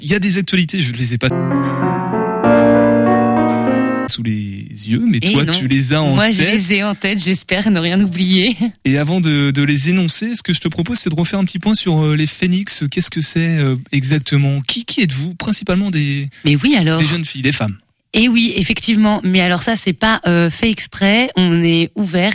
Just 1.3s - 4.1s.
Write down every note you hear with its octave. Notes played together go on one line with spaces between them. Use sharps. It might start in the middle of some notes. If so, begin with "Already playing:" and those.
Already playing: C3 F3 C4
C#4
F#3
A3
A#2 A#3 D4
B4
F#4
D#4
C4